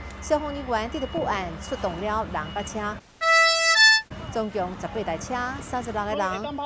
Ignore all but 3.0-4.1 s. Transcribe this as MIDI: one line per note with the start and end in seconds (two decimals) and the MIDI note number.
3.22 3.71 76
3.75 3.96 81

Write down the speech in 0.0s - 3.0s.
消防人员得到报案，出动了两百车，